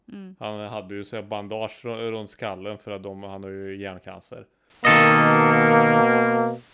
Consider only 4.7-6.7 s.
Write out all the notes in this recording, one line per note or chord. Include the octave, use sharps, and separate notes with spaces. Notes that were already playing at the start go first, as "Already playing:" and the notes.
B2 D#3 A#3 A4 D#5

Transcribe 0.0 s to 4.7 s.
Mm. Han hade ju så bandage ru- runt skallen för att de, han har ju hjärncancer.